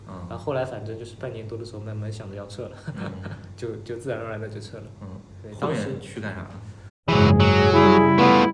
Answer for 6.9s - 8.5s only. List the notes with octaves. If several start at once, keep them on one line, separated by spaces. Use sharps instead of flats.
F#1 G#2 E3 F#3 G#3 G#4
F#3
C#3 G3 E4 G#4
A3 B3 F4